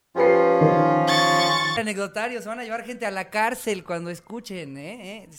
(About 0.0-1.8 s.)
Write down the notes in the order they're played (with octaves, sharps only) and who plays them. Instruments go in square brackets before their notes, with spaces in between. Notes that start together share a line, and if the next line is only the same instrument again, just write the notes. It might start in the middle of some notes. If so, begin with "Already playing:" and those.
[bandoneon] F3 C#4 F4 [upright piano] G4 B4 C7
[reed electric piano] D#3
[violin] C#6 A6